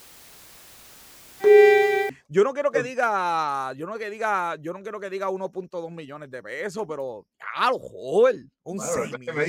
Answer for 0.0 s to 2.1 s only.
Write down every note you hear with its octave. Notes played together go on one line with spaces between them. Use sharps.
G4 G#4